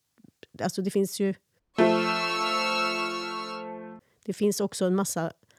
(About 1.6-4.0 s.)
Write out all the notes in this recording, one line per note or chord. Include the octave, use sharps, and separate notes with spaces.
F3 A3 C#6 E6 F6